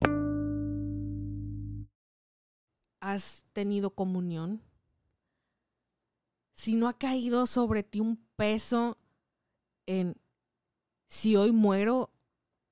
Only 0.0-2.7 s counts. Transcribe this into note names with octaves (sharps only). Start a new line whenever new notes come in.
G#1 C3 D4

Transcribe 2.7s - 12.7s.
has tenido comunión, si no ha caído sobre ti un peso en si hoy muero,